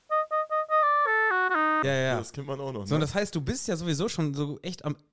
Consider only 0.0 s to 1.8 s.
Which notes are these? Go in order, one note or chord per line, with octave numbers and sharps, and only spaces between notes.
D#5
D#5
D#5
D#5
D5
A4
F#4
F#4
D#4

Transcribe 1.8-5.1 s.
Ja, ja. Das kennt man auch noch. so, und Ne? das heißt, du bist ja sowieso schon so echt am,